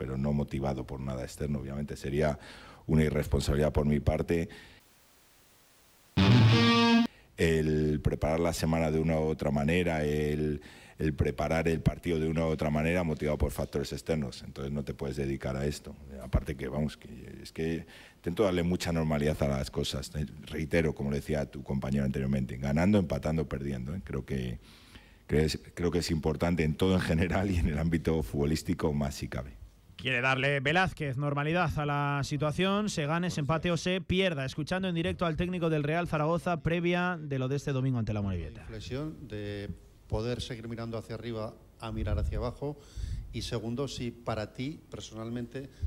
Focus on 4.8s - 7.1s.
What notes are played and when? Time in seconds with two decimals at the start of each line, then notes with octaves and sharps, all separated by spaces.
6.18 G2
6.29 B2
6.40 A2
6.52 A#3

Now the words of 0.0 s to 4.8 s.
Pero no motivado por nada externo, obviamente. Sería una irresponsabilidad por mi parte